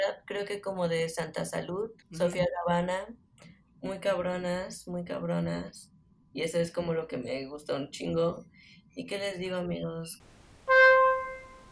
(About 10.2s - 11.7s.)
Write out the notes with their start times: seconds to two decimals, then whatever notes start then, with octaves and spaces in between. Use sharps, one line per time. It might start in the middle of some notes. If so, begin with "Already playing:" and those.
10.69 C5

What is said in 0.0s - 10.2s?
rap, creo que como de Santa Salud. Sofía Lavana, muy cabronas, muy cabronas. Y eso es como lo que me gusta un chingo. ¿Y qué les digo, amigos?